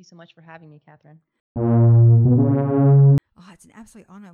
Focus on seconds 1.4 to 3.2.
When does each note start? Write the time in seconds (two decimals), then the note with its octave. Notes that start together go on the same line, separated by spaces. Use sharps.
1.56 A#2
2.25 B2
2.38 C#3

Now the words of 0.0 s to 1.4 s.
so much for having me, Catherine.